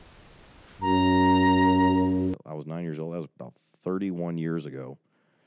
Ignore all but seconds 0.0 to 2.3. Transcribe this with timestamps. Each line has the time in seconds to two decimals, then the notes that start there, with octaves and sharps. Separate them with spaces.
0.82 F#2 A#5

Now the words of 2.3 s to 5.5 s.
I was nine years old. That was about thirty-one years ago,